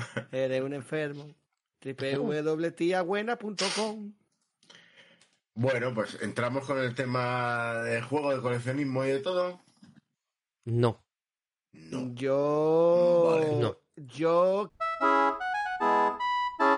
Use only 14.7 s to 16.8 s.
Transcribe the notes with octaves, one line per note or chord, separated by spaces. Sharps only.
E5
C#4 E4 G#4 E5
F#5
G#5
F#5
G#3 B3 E4 G#4 A5
B5
C#4 E4 G#4 A5